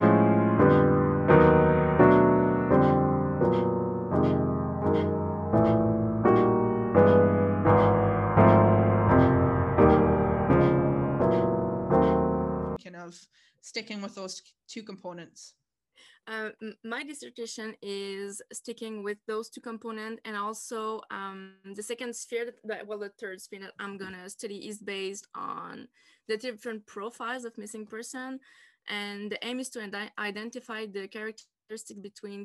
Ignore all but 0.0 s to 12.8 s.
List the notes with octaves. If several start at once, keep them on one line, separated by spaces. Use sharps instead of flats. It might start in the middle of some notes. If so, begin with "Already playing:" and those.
Already playing: A2 F3 G#3 C#4 F4
F2 D3 G3 B3
D#2 D#3 F#3 B3 D#4
B2 F#3 A3 D4 F#4
F2 D3 G3 C4
A#2 F#3 B3
F2 C3 D#3 G#3
F#2 D#3 G#3
A#1 A2 E3 A3
A#2 G3 A#3 D#4 F#4
G2 E3 G#3 B3
G#1 G#2 E3
G#1 G#2 F3 A3 C4
F#1 F2 C3
E1 D#2 D#3 G3 A#3
F1 F2 C#3 F3 G#3
A#2 F#3 B3 E4
D#2 D#3 F#3 A3 C4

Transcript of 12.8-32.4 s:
kind of sticking with those two components? Uh, my dissertation is sticking with those two components and also um, the second sphere that well the third sphere that i'm gonna study is based on the different profiles of missing person. And the aim is to identify the characteristic between